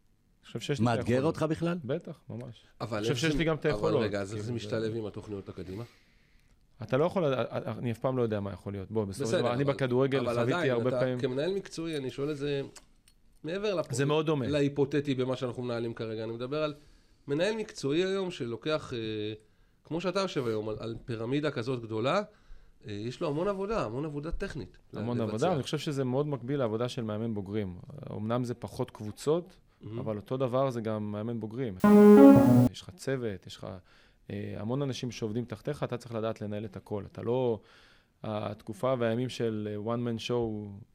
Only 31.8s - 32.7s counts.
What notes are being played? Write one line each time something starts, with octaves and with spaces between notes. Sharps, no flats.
G#3
C#4
B2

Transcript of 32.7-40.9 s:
יש לך צוות, יש לך אה, המון אנשים שעובדים תחתיך, אתה צריך לדעת לנהל את הכל. אתה לא... התקופה והימים של אה, one man show